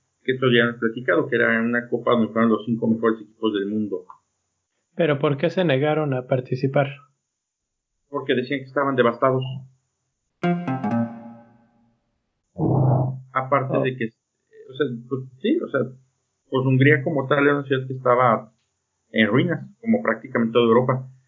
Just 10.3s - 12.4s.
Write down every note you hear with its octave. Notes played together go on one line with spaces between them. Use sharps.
F3
C3
G#2
A#2